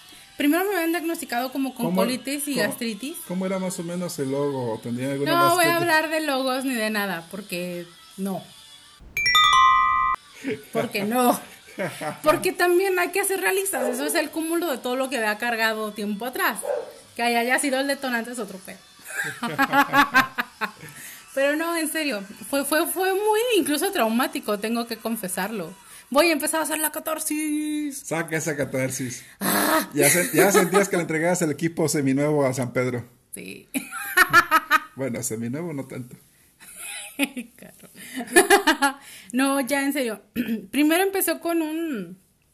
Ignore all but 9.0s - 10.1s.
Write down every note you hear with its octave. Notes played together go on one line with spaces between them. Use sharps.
D7
B6
D#6
D6
C6